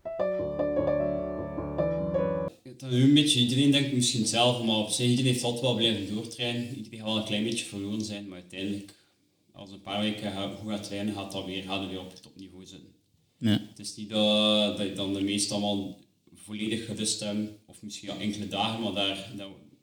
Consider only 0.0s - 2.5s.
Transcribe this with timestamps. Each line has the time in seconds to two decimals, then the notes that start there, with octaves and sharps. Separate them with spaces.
0.05 E5
0.19 F#3 D5
0.39 D2
0.59 D3 D5
0.76 D2 C#5
0.87 D5
0.99 F#3 E5
1.18 D3
1.39 D2
1.58 D2
1.78 E3 D5
1.98 F#2
2.14 C#5
2.18 F#2 B4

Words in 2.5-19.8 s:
is een beetje, iedereen denkt misschien zelf, maar op zich, iedereen heeft altijd wel blijven doortrainen. Iedereen gaat wel een klein beetje verloren zijn, maar uiteindelijk, als een paar weken goed gaat trainen, gaat dat weer, het weer op het topniveau zitten. Ja. Het is niet dat, dat je dan de meeste allemaal volledig gerust hebben, of misschien ja, enkele dagen, maar daar, daar